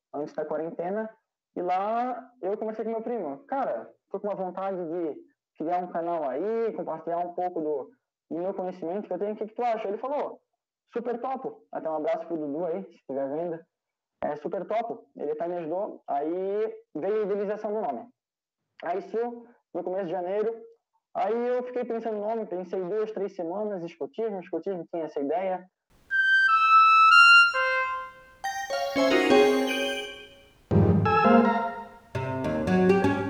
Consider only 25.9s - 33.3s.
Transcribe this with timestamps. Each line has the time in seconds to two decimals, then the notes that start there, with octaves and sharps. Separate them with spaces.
26.12 G6
26.48 E6
27.11 F6
27.55 C5
28.44 G5 A#6
28.70 C#5 F5
28.96 C#4 C5 E5 G#5
29.10 D#4 F4 F#4 A#4
29.30 C4 G#4 C#5 G5
29.67 G6 D7 D#7 F#7 G7
30.71 F2 G#2 D#3 G3
31.05 A4 G#5 E6
31.24 G#3 A#3 C5 F5
31.45 F5 A#5
32.15 C3
32.44 D#2
32.67 F#3
32.89 G4
33.04 C#4